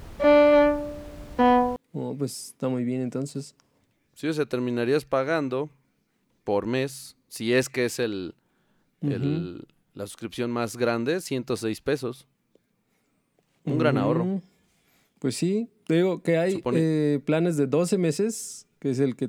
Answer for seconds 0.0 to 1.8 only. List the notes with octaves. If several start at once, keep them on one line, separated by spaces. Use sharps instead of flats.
D4
B3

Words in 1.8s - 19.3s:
Oh, pues está muy bien entonces. Sí, o sea, terminarías pagando por mes, si es que es el, el la suscripción más grande, 106 pesos. Un gran ahorro. Pues sí, te digo que hay eh, planes de 12 meses, que es el que